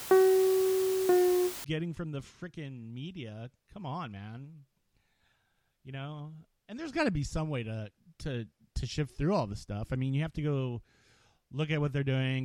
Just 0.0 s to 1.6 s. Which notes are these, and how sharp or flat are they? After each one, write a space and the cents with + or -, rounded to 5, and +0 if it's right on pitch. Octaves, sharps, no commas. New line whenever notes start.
F#4 +35
F#4 -45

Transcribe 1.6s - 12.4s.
getting from the freaking media. Come on, man. You know, and there's got to be some way to to to shift through all this stuff. I mean, you have to go look at what they're doing,